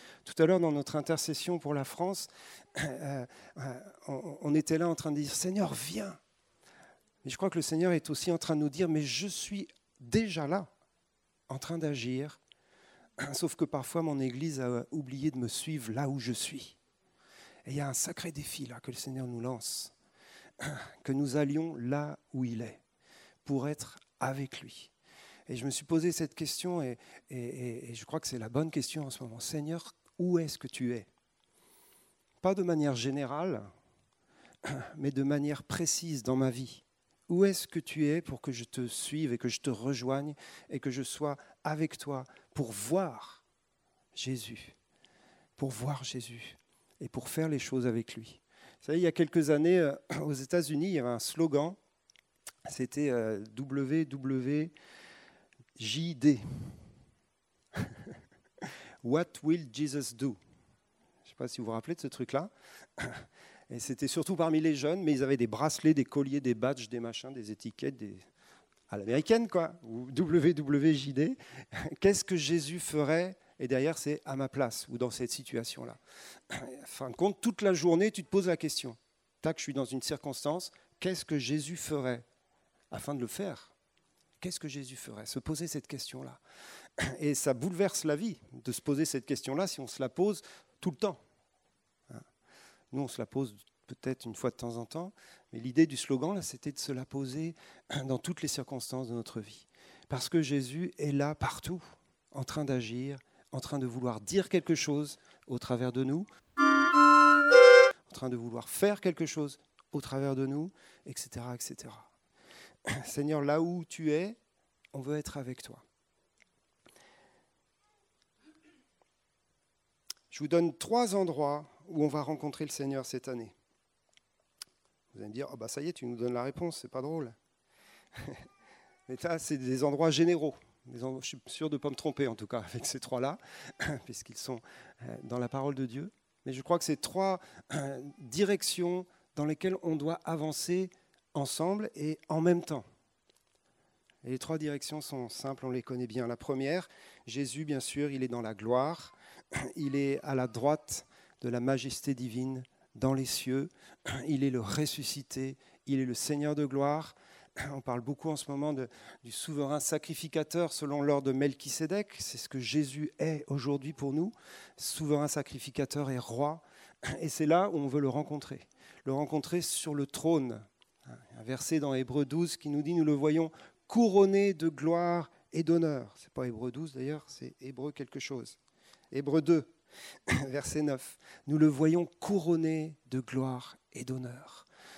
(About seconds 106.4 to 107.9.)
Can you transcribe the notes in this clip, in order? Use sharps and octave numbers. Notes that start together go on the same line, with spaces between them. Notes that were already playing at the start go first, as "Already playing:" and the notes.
C#4 D#4 F4 D6
D4 D5 C6 E6 F6
G4 B4 C5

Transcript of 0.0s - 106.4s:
Tout à l'heure, dans notre intercession pour la France, euh, euh, on était là en train de dire, Seigneur, viens. Mais je crois que le Seigneur est aussi en train de nous dire, mais je suis déjà là, en train d'agir, sauf que parfois mon Église a oublié de me suivre là où je suis. Et il y a un sacré défi là que le Seigneur nous lance, que nous allions là où il est, pour être avec lui. Et je me suis posé cette question et, je crois que c'est la bonne question en ce moment. Seigneur, où est-ce que tu es? Pas de manière générale, mais de manière précise dans ma vie. Où est-ce que tu es pour que je te suive et que je te rejoigne et que je sois avec toi pour voir Jésus, pour voir Jésus et pour faire les choses avec lui. Vous savez, il y a quelques années, euh, aux États-Unis, il y avait un slogan, c'était euh, WWJD. What will Jesus do? Je ne sais pas si vous vous rappelez de ce truc-là. Et c'était surtout parmi les jeunes, mais ils avaient des bracelets, des colliers, des badges, des machins, des étiquettes, des... à l'américaine, quoi, ou WWJD. Qu'est-ce que Jésus ferait? Et derrière, c'est à ma place, ou dans cette situation-là. En fin de compte, toute la journée, tu te poses la question. Tac, je suis dans une circonstance, qu'est-ce que Jésus ferait? Afin de le faire Qu'est-ce que Jésus ferait Se poser cette question-là. Et ça bouleverse la vie de se poser cette question-là si on se la pose tout le temps. Nous, on se la pose peut-être une fois de temps en temps, mais l'idée du slogan, là, c'était de se la poser dans toutes les circonstances de notre vie. Parce que Jésus est là partout, en train d'agir, en train de vouloir dire quelque chose au travers de nous,